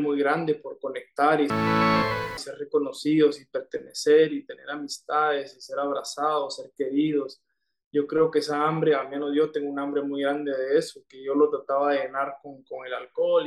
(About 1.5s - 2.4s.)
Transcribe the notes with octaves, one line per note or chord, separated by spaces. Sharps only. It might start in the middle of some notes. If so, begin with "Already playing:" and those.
Already playing: A2 E3 A3 C#4
B4
C#5
C5
B4